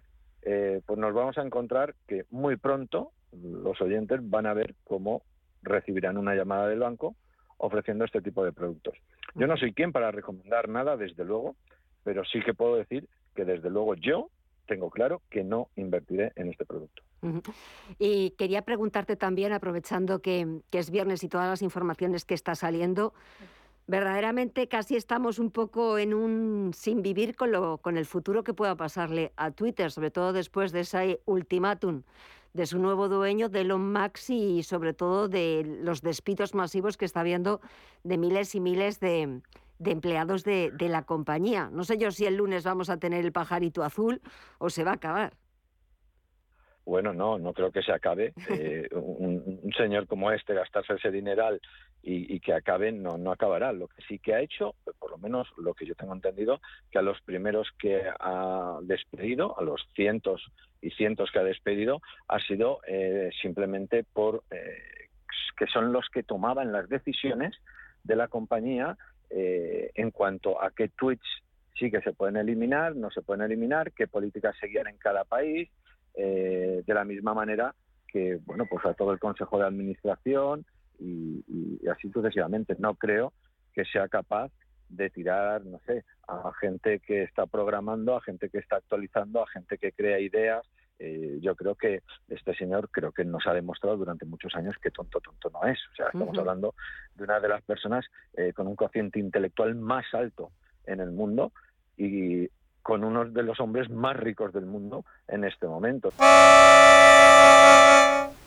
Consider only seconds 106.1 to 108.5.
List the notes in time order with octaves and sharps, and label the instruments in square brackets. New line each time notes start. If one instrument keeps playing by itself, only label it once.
[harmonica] C#4 D5 E5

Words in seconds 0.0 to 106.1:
eh, pues nos vamos a encontrar que muy pronto los oyentes van a ver cómo recibirán una llamada del banco ofreciendo este tipo de productos. Yo no soy quien para recomendar nada, desde luego, pero sí que puedo decir que desde luego yo tengo claro que no invertiré en este producto. Y quería preguntarte también, aprovechando que, es viernes y todas las informaciones que está saliendo, verdaderamente casi estamos un poco en un sin vivir con, lo, con el futuro que pueda pasarle a Twitter, sobre todo después de ese ultimátum de su nuevo dueño, de Elon Musk y sobre todo de los despidos masivos que está habiendo de miles y miles de, de empleados de, la compañía. No sé yo si el lunes vamos a tener el pajarito azul o se va a acabar. Bueno, no, no creo que se acabe. Eh, un, señor como este gastarse ese dineral y, que acabe no, no acabará. Lo que sí que ha hecho, por lo menos lo que yo tengo entendido, que a los primeros que ha despedido, a los cientos y cientos que ha despedido, ha sido eh, simplemente por eh, que son los que tomaban las decisiones de la compañía eh, en cuanto a qué tweets sí que se pueden eliminar, no se pueden eliminar, qué políticas seguían en cada país, eh, de la misma manera que, bueno, pues a todo el Consejo de Administración y, así sucesivamente. No creo que sea capaz de tirar, no sé, a gente que está programando, a gente que está actualizando, a gente que crea ideas, eh, yo creo que este señor creo que nos ha demostrado durante muchos años que tonto tonto no es. O sea, estamos hablando de una de las personas eh, con un cociente intelectual más alto en el mundo y con uno de los hombres más ricos del mundo en este momento.